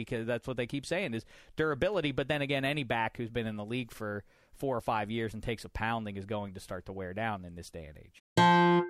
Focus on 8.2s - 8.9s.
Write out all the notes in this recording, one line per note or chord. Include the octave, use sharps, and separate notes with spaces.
F3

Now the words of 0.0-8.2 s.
'cause that's what they keep saying is durability. But then again, any back who's been in the league for four or five years and takes a pounding is going to start to wear down in this day and age.